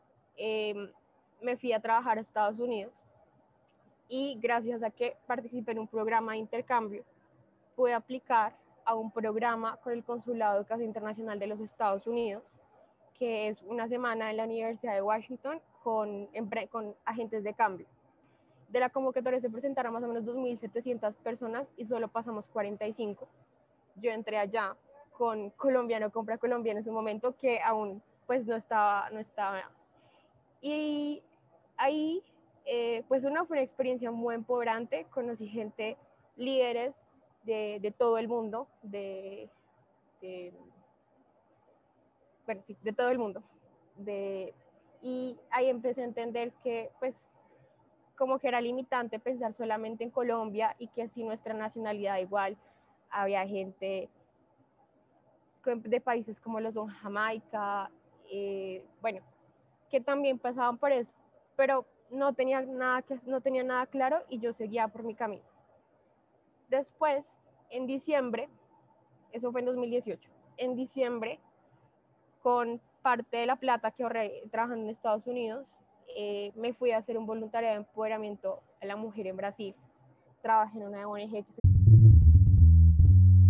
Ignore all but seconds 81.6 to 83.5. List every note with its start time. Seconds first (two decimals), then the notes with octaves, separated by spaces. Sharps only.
81.64 F#2
81.75 F#2
81.87 A2
81.98 A2
82.10 E2
82.22 E2
82.34 F#2
82.47 F#2
82.58 E2
82.99 E2
83.05 F#2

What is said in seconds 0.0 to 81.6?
em, me fui a trabajar a Estados Unidos y gracias a que participé en un programa de intercambio, pude aplicar a un programa con el Consulado de Educación Internacional de los Estados Unidos, que es una semana en la Universidad de Washington con, con agentes de cambio. De la convocatoria se presentaron más o menos 2.700 personas y solo pasamos 45. Yo entré allá con colombiano, compra colombiano en su momento, que aún pues no estaba, no estaba. Y ahí, eh, pues una fue una experiencia muy empoderante, conocí gente, líderes de, todo el mundo, de, bueno, sí, de todo el mundo. De, y ahí empecé a entender que, pues, como que era limitante pensar solamente en Colombia y que así nuestra nacionalidad igual había gente de países como los son Jamaica, eh, bueno, que también pasaban por eso, pero no tenía nada que no tenía nada claro y yo seguía por mi camino. Después, en diciembre, eso fue en 2018, en diciembre, con parte de la plata que ahorré trabajando en Estados Unidos, eh, me fui a hacer un voluntariado de empoderamiento a la mujer en Brasil. Trabajé en una ONG que se